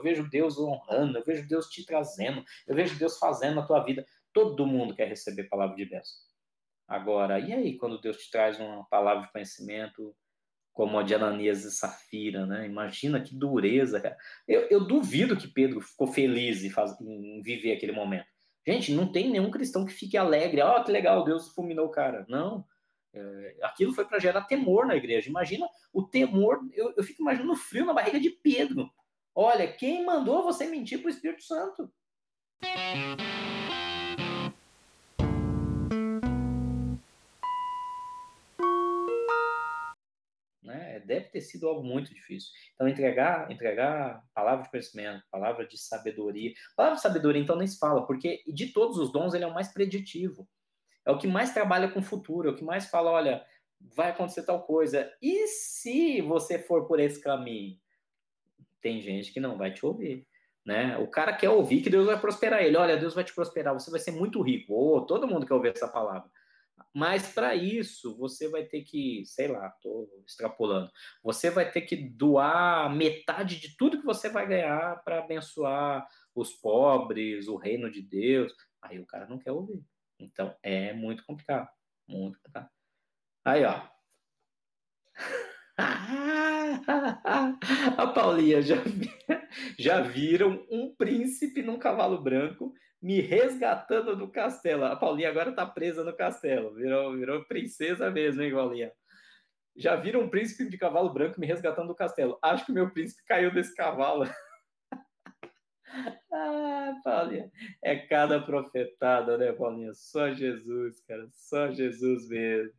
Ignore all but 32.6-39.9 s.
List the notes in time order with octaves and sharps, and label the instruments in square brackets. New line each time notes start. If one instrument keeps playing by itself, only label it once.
[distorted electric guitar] F#4
F#4 C#5
C#3
G3 A3
F4 G5
C#2 F3
[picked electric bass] C2 F#2 A#2 D3
A3
C2 B3
[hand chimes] B5
F4 C#6
A#4
A#5 D#6 F6